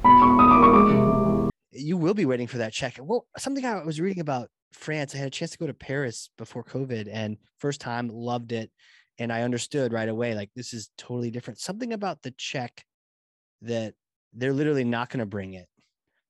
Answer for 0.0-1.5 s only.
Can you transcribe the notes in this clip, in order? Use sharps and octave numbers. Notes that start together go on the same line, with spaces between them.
B2 B5
B2 C#6
B2 D#6
D6
A#3
C#6
G#3 D6
C3
C3
E2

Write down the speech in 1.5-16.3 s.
you will be waiting for that check. Well, something I was reading about France, I had a chance to go to Paris before COVID, and first time loved it, and I understood right away like this is totally different. Something about the check that they're literally not going to bring it